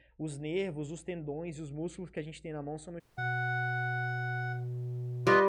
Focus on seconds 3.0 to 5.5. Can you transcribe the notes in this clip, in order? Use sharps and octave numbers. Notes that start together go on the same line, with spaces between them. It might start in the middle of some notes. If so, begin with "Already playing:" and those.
B2 F#5
G3 F4 B4 D#5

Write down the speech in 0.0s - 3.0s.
os nervos, os tendões e os músculos que a gente tem na mão são uma